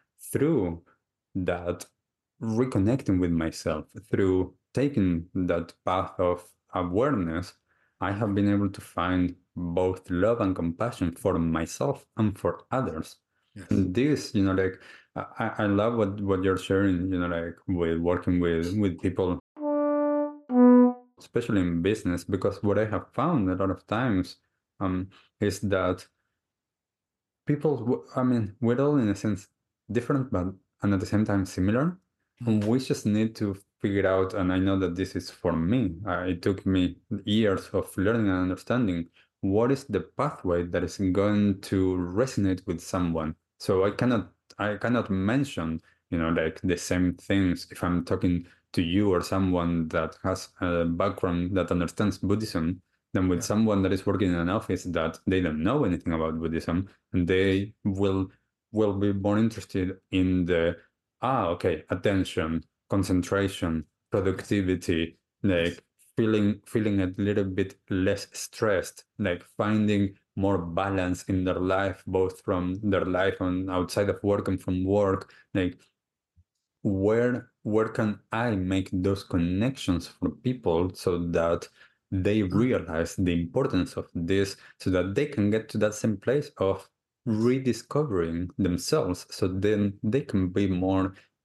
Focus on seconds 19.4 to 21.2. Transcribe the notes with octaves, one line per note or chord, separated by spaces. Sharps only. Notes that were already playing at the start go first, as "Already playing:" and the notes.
D4
B3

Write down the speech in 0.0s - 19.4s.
through that reconnecting with myself through taking that path of awareness, I have been able to find both love and compassion for myself and for others. Yes. And this, you know, like I, I love what, what you're sharing, you know, like with working with with people,